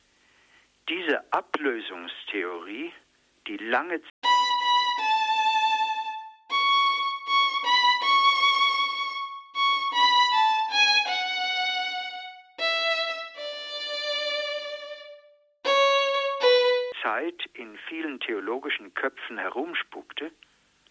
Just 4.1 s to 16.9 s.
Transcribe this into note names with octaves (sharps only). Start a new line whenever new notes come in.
B5
B5
A5
C#6
C#6
B5
C#6
C#6
B5
A5
G#5
F#5
E5
D5
C#5
B4